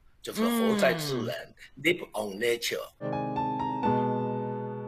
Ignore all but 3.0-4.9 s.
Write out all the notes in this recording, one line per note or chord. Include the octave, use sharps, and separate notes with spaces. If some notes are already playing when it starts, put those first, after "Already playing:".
Already playing: C3 D#3 G#3 C4 D5
G#5
A5
A#5
B2 G#3 B3 A5